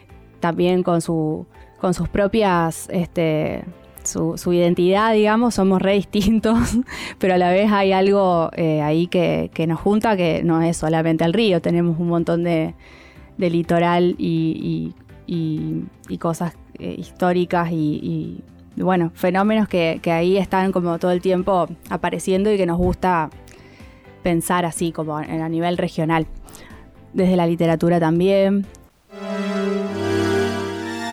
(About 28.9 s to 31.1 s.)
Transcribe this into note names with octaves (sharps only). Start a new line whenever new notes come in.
G3 G#3 E5
G2 A#3 E4 G4 F#6 G#6
A#3 A5 A6 A#6